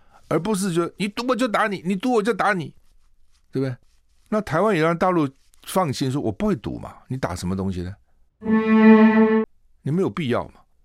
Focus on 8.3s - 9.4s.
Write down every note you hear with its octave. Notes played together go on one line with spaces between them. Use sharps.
A3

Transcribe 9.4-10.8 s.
你没有必要嘛。